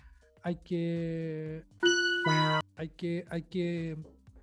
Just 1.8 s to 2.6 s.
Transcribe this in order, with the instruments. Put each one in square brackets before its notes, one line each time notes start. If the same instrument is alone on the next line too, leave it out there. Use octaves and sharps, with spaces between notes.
[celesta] F4 F#7 [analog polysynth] F#6
[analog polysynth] D#3 B5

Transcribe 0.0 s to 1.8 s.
Hay que